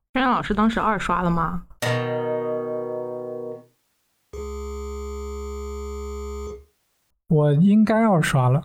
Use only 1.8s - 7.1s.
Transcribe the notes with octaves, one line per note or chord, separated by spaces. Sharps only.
B2 D#3
C#2 G#4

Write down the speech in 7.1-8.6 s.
我应该要刷了。